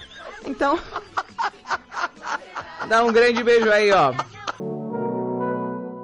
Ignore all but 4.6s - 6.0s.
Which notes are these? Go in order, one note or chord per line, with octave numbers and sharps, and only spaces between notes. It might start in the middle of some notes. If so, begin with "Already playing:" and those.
Already playing: D3 F#3 A3
B2 F#3 A3 A#4
B4